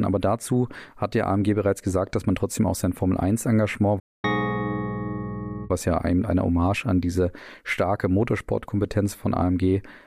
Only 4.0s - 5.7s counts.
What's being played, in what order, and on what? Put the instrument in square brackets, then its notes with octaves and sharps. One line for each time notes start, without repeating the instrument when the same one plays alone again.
[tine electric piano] B1 G#2 G#4 C#6 A#6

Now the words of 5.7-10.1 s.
was ja eine Hommage an diese starke Motorsportkompetenz von AMG